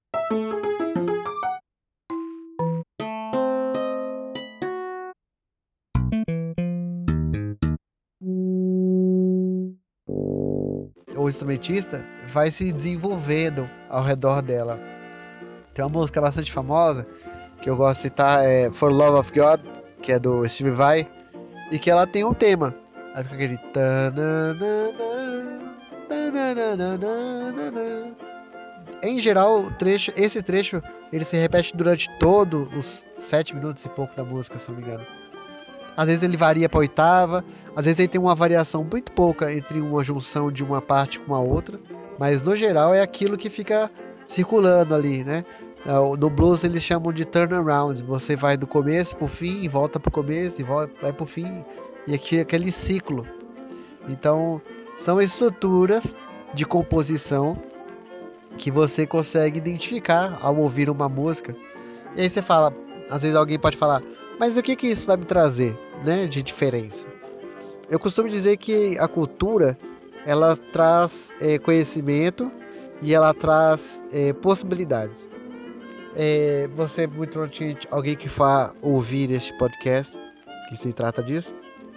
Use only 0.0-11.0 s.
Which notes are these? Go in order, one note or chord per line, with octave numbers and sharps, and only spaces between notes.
E5
A3
G#4
G#4
E4
F3
G#4
D6
F#5
E4
E3
A3
C4
D#5
B5
F#4
B1
A3
E3
F3
D#2
G#2
D#2
F#3
G1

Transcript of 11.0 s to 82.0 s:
ou instrumentista vai se desenvolvendo ao redor dela. Tem uma música bastante famosa que eu gosto de citar é For Love of God, que é do Steve Vai, e que ela tem um tema. Aí fica aquele em geral, trecho, esse trecho ele se repete durante todos os sete minutos e pouco da música, se não me engano. Às vezes ele varia para oitava, às vezes ele tem uma variação muito pouca entre uma junção de uma parte com a outra, mas no geral é aquilo que fica circulando ali, né? É, no blues eles chamam de turnaround. Você vai do começo pro fim, e volta pro começo e volta, vai pro fim e aqui aquele ciclo. Então são estruturas de composição que você consegue identificar ao ouvir uma música. E aí você fala, às vezes alguém pode falar, mas o que que isso vai me trazer? Né, de diferença. Eu costumo dizer que a cultura ela traz é, conhecimento e ela traz é, possibilidades. É, você muito provavelmente alguém que vá ouvir este podcast que se trata disso